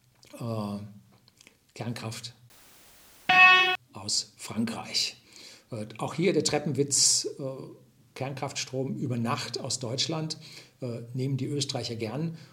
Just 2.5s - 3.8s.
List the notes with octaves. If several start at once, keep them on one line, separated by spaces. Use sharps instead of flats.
F#4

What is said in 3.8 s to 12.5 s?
aus Frankreich. Äh, auch hier der Treppenwitz, äh, Kernkraftstrom über Nacht aus Deutschland äh, nehmen die Österreicher gern,